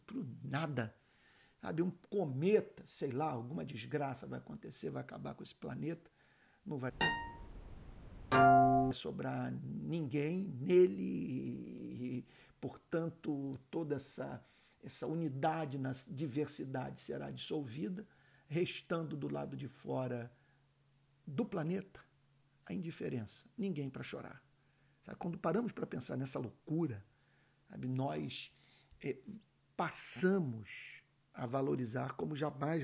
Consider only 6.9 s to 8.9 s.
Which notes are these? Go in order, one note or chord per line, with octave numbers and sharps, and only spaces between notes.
A#5
C3 F5